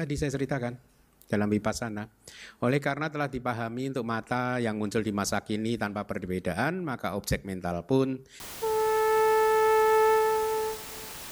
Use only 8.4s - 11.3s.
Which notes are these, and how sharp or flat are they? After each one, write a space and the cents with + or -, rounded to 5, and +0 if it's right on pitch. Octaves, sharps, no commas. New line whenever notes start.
A4 -10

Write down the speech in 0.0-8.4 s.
tadi saya ceritakan dalam wipasana. Oleh karena telah dipahami untuk mata yang muncul di masa kini tanpa perbedaan, maka objek mental pun